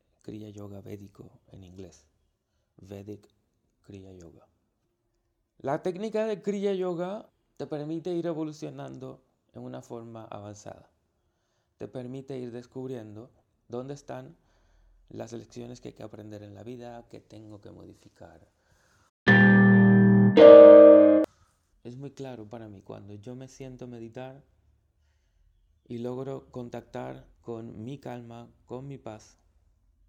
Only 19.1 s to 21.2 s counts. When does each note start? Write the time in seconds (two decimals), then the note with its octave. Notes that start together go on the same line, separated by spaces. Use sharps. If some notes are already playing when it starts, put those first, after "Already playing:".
19.28 A#2 G3 G4 A6
20.37 D#4 A#4 C5 D5 D#5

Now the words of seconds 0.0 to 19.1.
Kriya Yoga Védico en inglés, Vedic Kriya Yoga. La técnica de Kriya Yoga te permite ir evolucionando en una forma avanzada. Te permite ir descubriendo dónde están las lecciones que hay que aprender en la vida, que tengo que modificar.